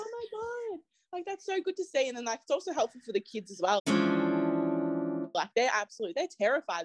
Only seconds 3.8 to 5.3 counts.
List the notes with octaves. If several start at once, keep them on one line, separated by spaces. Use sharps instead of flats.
E3 F3 G#3 C#4 D4